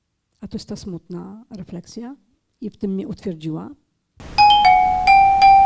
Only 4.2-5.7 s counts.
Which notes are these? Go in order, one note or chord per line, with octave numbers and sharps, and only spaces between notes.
G#5
G7
F#5
G5
G5